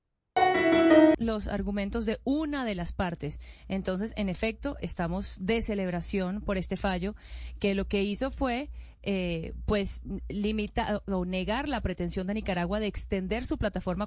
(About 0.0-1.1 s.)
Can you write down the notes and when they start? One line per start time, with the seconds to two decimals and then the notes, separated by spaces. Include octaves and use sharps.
0.36 F#4 F#5
0.54 E4 E5
0.72 E4 E5
0.90 D#4 D#5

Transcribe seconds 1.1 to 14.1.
los argumentos de una de las partes. Entonces, en efecto, estamos de celebración por este fallo, que lo que hizo fue eh, pues limitar o negar la pretensión de Nicaragua de extender su plataforma